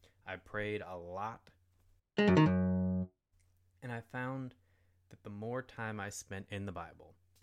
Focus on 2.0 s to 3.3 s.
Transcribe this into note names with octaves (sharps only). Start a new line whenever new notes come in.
G#3
F#2
D#3
F#2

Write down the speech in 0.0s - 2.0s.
I prayed a lot.